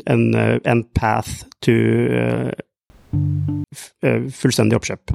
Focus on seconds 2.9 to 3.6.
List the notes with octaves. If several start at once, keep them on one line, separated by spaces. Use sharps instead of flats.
G2 D3 D4
D4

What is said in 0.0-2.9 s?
en, eh, en path to eh,